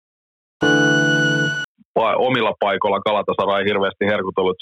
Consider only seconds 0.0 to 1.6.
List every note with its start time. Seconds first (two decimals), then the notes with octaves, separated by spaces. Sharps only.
0.62 D3 E3 A3 F#6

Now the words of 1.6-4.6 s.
omilla paikoilla Galatasaray hirveästi herkutellut.